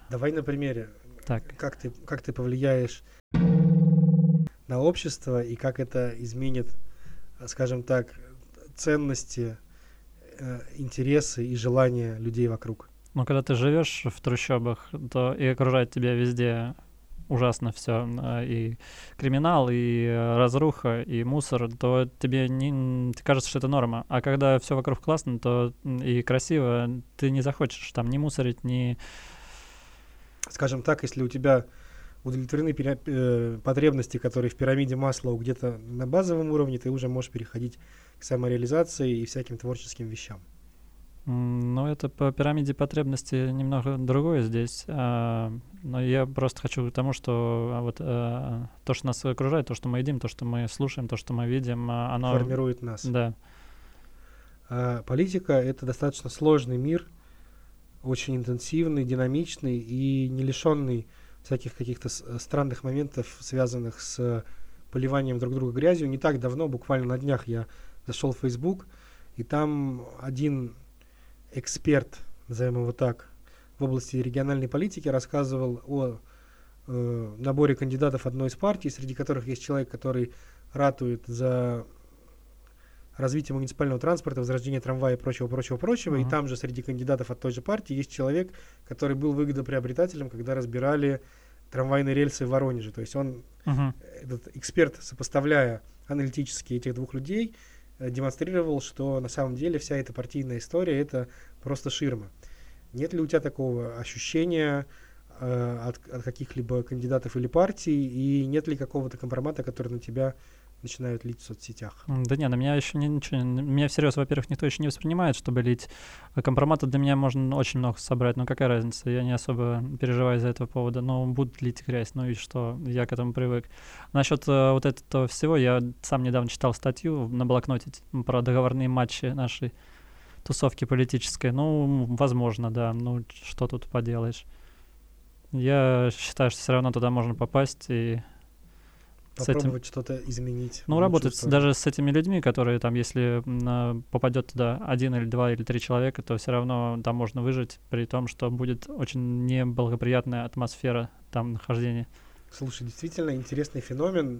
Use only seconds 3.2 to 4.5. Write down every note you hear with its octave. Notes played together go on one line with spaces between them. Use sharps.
D#3 F3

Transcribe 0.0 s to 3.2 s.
Давай на примере. Так. Как ты, как ты повлияешь